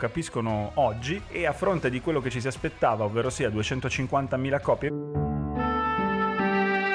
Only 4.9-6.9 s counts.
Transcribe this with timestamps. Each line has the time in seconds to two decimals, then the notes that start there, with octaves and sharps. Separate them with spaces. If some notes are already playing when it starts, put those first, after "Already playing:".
Already playing: D3
5.15 D2
5.55 B3 A4
5.98 G3
6.39 G3 G4